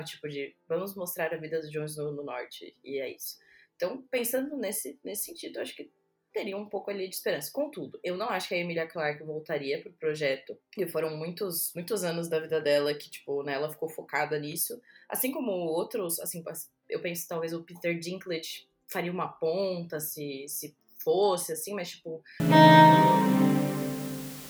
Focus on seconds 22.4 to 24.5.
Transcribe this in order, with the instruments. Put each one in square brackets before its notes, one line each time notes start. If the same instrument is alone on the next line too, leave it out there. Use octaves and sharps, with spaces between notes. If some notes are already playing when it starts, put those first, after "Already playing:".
Already playing: [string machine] C#3 E3 A3 D4
[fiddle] D#4
[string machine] D3 G3 C4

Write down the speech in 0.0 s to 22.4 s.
Tipo, de vamos mostrar a vida do Jones no, no norte. E é isso. Então, pensando nesse, nesse sentido, acho que teria um pouco ali de esperança. Contudo, eu não acho que a Emilia Clarke voltaria pro projeto, e foram muitos, muitos anos da vida dela que, tipo, né, ela ficou focada nisso. Assim como outros, assim, eu penso talvez o Peter Dinklage faria uma ponta se, se fosse, assim, mas, tipo,